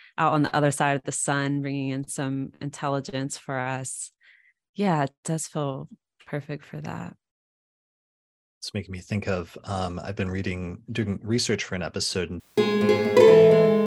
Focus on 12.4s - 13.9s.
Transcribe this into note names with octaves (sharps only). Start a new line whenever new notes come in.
G#3 G#4
G#2
G#4
G#2
B4
A4
E3
G#3